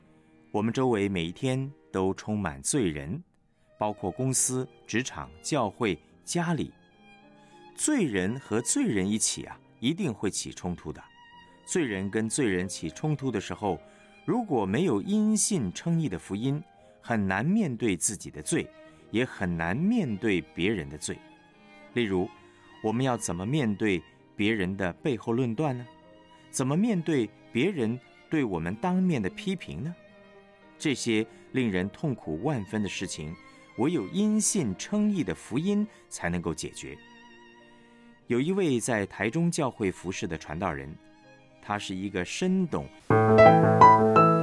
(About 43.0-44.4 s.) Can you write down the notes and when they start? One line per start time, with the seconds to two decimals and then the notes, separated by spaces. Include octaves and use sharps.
43.10 A2
43.28 A3
43.38 E5
43.45 E3 G5
43.63 A2
43.81 A2 B5
43.99 A3
44.16 E3 E6